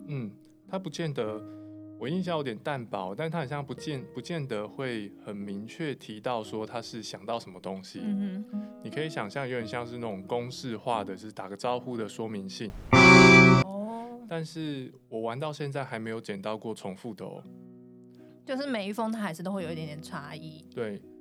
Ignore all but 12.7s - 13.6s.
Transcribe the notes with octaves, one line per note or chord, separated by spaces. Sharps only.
C3 F#3 E4 G4 D6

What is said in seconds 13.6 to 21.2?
哦，但是我玩到现在还没有捡到过重复的哦。就是每一封它还是都会有一点点差异。对，